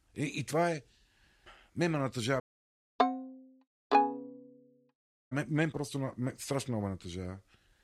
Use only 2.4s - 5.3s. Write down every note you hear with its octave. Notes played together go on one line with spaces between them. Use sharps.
C4 F#5
C#3 B3 G#5